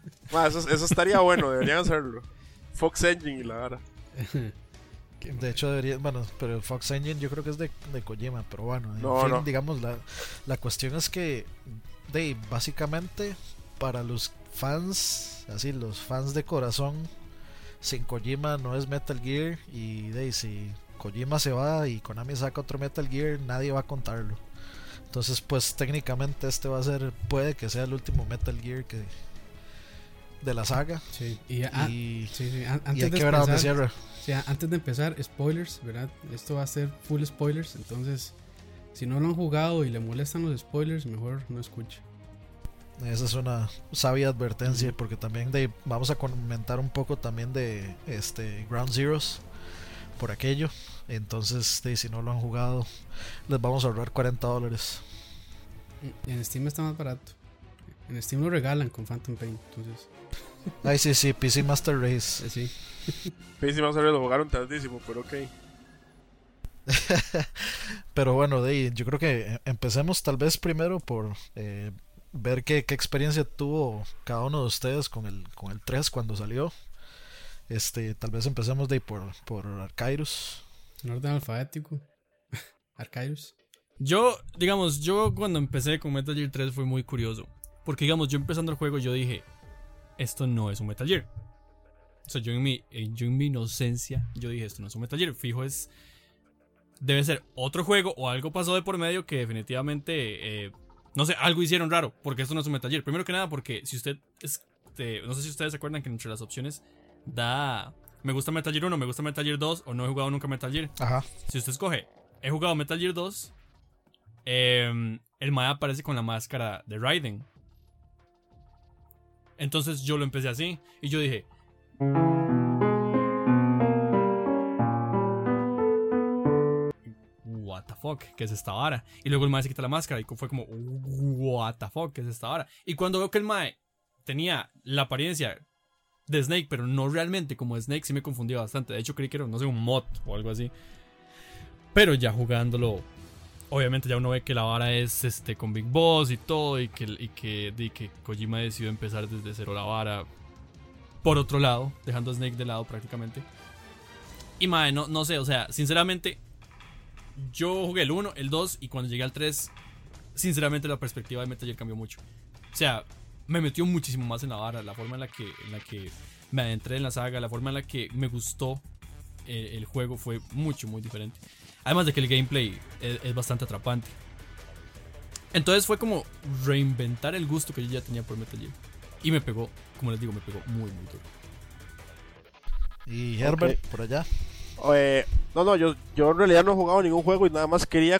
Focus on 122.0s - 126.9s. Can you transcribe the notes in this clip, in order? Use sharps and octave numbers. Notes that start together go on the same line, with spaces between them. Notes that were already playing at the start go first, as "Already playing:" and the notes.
Already playing: C#3
E3
B2
G#3
C4
B2
A#3
G3
C#4
A#2
G3
B3
A4
B3
D3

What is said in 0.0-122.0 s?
Ma, eso, eso estaría bueno, deberían hacerlo. Fox Engine y la vara. De hecho debería, bueno, pero Fox Engine yo creo que es de, de Kojima, pero bueno, en fin, digamos, la, la cuestión es que, de, básicamente, para los fans, así, los fans de corazón, sin Kojima no es Metal Gear y de, si Kojima se va y Konami saca otro Metal Gear, nadie va a contarlo. Entonces, pues técnicamente este va a ser, puede que sea el último Metal Gear que, de la saga. Sí, y, antes de empezar, antes de empezar, spoilers, ¿verdad? Esto va a ser full spoilers, entonces si no lo han jugado y le molestan los spoilers, mejor no escuche. Esa es una sabia advertencia porque también de, vamos a comentar un poco también de este Ground Zeroes por aquello. Entonces, de, si no lo han jugado, les vamos a ahorrar 40 dólares. En Steam está más barato. En Steam lo regalan con Phantom Pain, entonces. Ay, sí, sí, PC Master Race. Eh, sí. PC Master Race lo jugaron tardísimo, pero ok. pero bueno, de, yo creo que empecemos tal vez primero por eh, ver qué, qué, experiencia tuvo cada uno de ustedes con el, con el 3 cuando salió. Este, tal vez empecemos de ahí por, por Arcairus. En orden alfabético. Arcairus. Yo, digamos, yo cuando empecé con Metal Gear 3 fue muy curioso. Porque, digamos, yo empezando el juego, yo dije, esto no es un Metal Gear. O sea, yo en mi, yo en mi inocencia, yo dije, esto no es un Metal Gear. Fijo, es. Debe ser otro juego o algo pasó de por medio que definitivamente. Eh, no sé, algo hicieron raro. Porque esto no es un Metal Gear. Primero que nada, porque si usted. Este, no sé si ustedes se acuerdan que entre las opciones da. Me gusta Metal Gear 1, me gusta Metal Gear 2 o no he jugado nunca Metal Gear. Ajá. Si usted escoge, he jugado Metal Gear 2, Em, el Maya aparece con la máscara de Raiden. Entonces yo lo empecé así. Y yo dije,